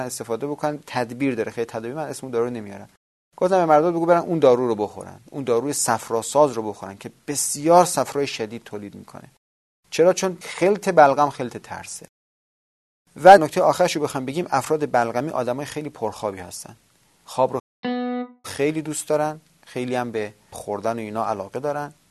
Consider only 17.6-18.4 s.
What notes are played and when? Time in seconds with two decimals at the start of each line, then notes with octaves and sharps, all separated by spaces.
17.85 B3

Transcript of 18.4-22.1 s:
خیلی دوست دارن خیلی هم به خوردن و اینا علاقه دارن.